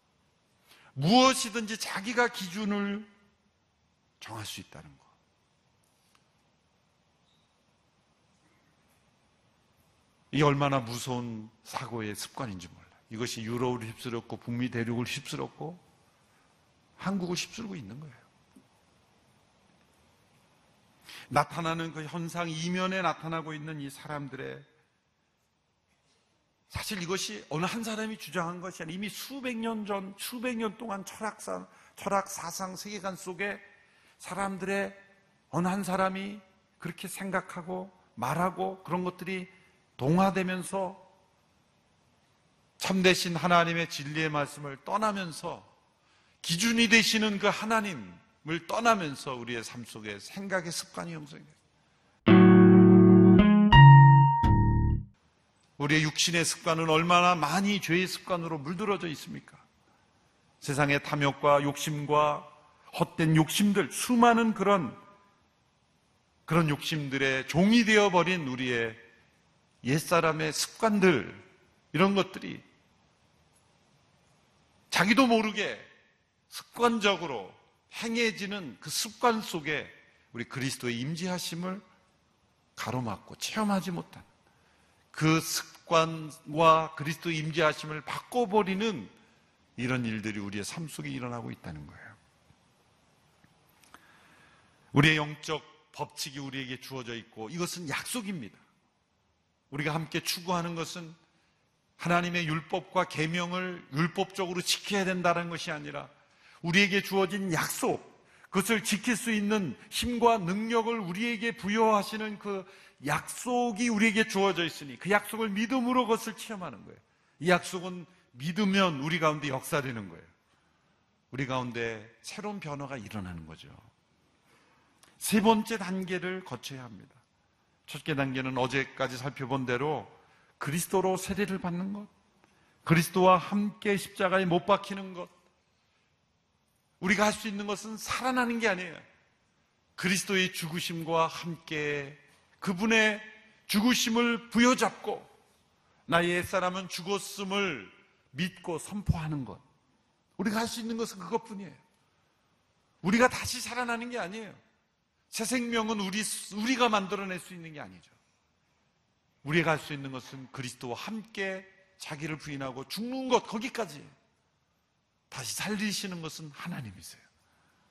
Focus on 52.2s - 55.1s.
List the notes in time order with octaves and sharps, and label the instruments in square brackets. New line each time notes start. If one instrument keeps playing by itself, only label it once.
[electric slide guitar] A2 F#3
[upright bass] F3 [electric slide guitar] G#3
[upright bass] C#3 E3 [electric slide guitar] A#5
[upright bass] D1 G2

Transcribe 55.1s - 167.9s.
우리의 육신의 습관은 얼마나 많이 죄의 습관으로 물들어져 있습니까? 세상의 탐욕과 욕심과 헛된 욕심들, 수많은 그런 그런 욕심들의 종이 되어버린 우리의 옛사람의 습관들, 이런 것들이 자기도 모르게 습관적으로 행해지는 그 습관 속에 우리 그리스도의 임재하심을 가로막고 체험하지 못한 그 습관과 그리스도의 임재하심을 바꿔버리는 이런 일들이 우리의 삶 속에 일어나고 있다는 거예요. 우리의 영적 법칙이 우리에게 주어져 있고 이것은 약속입니다. 우리가 함께 추구하는 것은 하나님의 율법과 계명을 율법적으로 지켜야 된다는 것이 아니라 우리에게 주어진 약속, 그것을 지킬 수 있는 힘과 능력을 우리에게 부여하시는 그 약속이 우리에게 주어져 있으니 그 약속을 믿음으로 그것을 체험하는 거예요. 이 약속은 믿으면 우리 가운데 역사되는 거예요. 우리 가운데 새로운 변화가 일어나는 거죠. 세 번째 단계를 거쳐야 합니다. 첫째 단계는 어제까지 살펴본 대로 그리스도로 세례를 받는 것, 그리스도와 함께 십자가에 못 박히는 것, 우리가 할 수 있는 것은 살아나는 게 아니에요. 그리스도의 죽으심과 함께 그분의 죽으심을 부여잡고 나의 옛사람은 죽었음을 믿고 선포하는 것. 우리가 할 수 있는 것은 그것뿐이에요. 우리가 다시 살아나는 게 아니에요. 새 생명은 우리, 우리가 만들어낼 수 있는 게 아니죠. 우리가 할 수 있는 것은 그리스도와 함께 자기를 부인하고 죽는 것, 거기까지. 다시 살리시는 것은 하나님이세요.